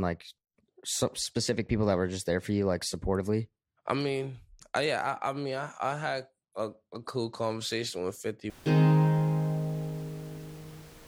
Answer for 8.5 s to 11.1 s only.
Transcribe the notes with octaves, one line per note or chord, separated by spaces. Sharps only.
D#3 G#3 C4 D#4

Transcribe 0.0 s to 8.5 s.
like so specific people that were just there for you like supportively? I mean, I, yeah, I, I mean, I, I had a, a cool conversation with 50.